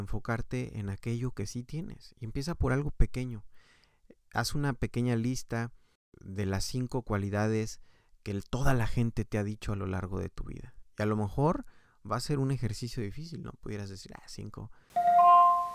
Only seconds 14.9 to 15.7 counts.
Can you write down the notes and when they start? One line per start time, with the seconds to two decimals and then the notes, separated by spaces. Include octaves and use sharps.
14.96 F5
15.07 F5
15.18 C6